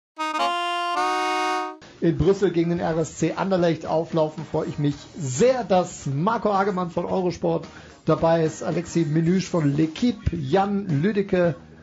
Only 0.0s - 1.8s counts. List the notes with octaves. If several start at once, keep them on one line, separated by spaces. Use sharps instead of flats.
D#4
D#4
A#3 C#4 F4
D#4 F#4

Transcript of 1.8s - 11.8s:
in Brüssel gegen den RSC Anderlecht auflaufen, freue ich mich sehr, dass Marco Hagemann von Eurosport dabei ist, Alexi Menüsch von L'Equipe, Jan Lüdecke,